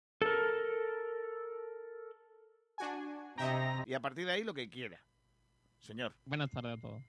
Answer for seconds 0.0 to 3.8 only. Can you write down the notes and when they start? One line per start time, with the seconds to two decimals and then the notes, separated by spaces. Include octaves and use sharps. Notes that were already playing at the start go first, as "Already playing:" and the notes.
0.22 A4 A#4
2.78 D4 F#4 G#5
3.38 C3 D#5 E5 G5 A#5